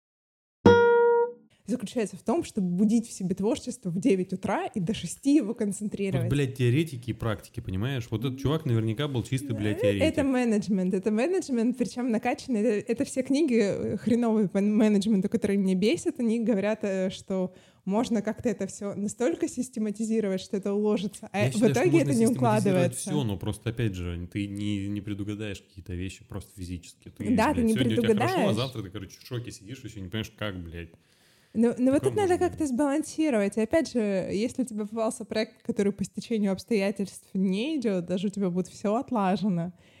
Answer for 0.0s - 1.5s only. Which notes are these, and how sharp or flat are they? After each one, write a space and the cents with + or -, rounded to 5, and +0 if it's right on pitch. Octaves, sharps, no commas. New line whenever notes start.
A#4 +25